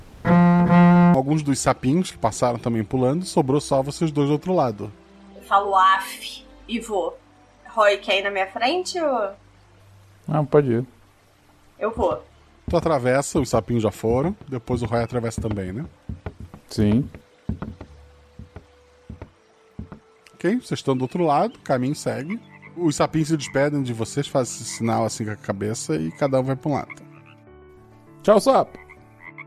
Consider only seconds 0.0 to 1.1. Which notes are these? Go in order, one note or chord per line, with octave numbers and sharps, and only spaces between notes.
F3
F3